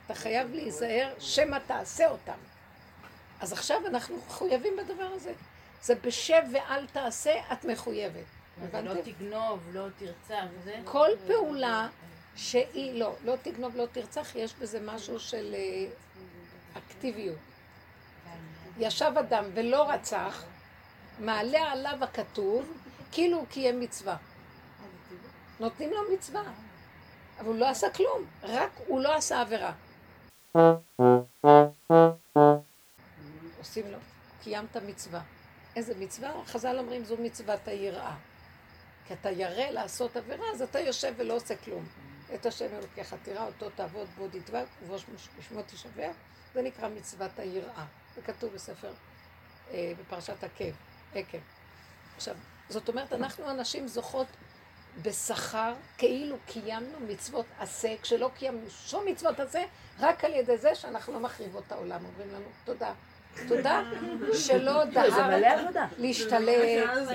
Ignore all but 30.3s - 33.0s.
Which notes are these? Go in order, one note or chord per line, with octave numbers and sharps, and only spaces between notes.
E3
B2
D3
E3
D3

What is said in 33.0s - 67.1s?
עושים לו, קיימת מצווה. איזה מצווה? חז"ל אומרים זו מצוות היראה. כי אתה ירא לעשות עבירה, אז אתה יושב ולא עושה כלום. את השם אלוקיך תראה אותו תעבוד בו דדבק ובו שמו תשבח, זה נקרא מצוות היראה. זה כתוב בספר, אה, בפרשת עקב, עקב. עכשיו, זאת אומרת, אנחנו הנשים זוכות בשכר, כאילו קיימנו מצוות עשה, כשלא קיימנו שום מצוות עשה, רק על ידי זה שאנחנו לא מחריבות את העולם. אומרים לנו, תודה. תודה שלא דהרת להשתלט,